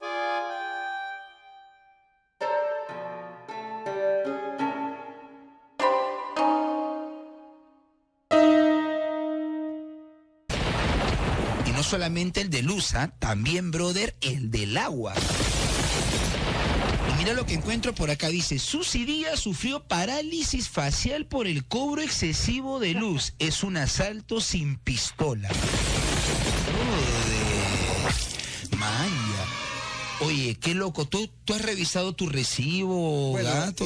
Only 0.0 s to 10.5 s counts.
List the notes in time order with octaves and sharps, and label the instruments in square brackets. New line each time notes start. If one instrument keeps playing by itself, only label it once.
[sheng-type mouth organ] F4 G#4 D5 G#5
G5
[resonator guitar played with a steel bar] A4 C5 D5 A#5
B2 F3
A3 A4
G3
C#4 G#4
A2 C#4 A#4 A5
[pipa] D4 G4 C5 B5
C#4 D#4
[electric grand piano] D#4 D#5 E5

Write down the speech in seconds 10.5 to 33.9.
Y no solamente el de luz, ¿ah? también, brother, el del agua. Y mira lo que encuentro por acá. Dice, Susy Díaz sufrió parálisis facial por el cobro excesivo de luz. Es un asalto sin pistola. Brother. Maya. Oye, qué loco. ¿Tú, tú has revisado tu recibo, Bueno, gato?